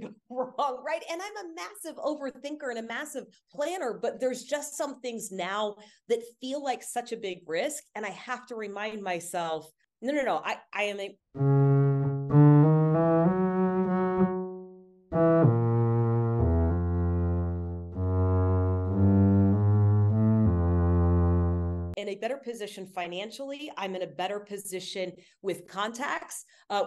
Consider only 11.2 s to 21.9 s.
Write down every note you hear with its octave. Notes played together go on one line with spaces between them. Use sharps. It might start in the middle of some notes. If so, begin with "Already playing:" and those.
C#3
D3
D#3
E3
F#3
F#3
E3
A#2
E2
F2
F#2
G2
G#2
A2
F2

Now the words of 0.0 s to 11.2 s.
go wrong. Right. And I'm a massive overthinker and a massive planner, but there's just some things now that feel like such a big risk. And I have to remind myself no, no, no. I, I am a,